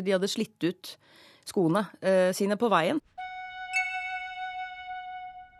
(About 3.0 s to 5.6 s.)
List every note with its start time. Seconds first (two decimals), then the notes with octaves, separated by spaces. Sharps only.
3.18 F#5
3.73 C#7 E7